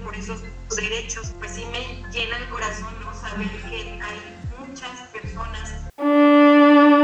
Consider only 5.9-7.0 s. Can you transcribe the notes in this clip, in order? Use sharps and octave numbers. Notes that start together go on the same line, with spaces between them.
D4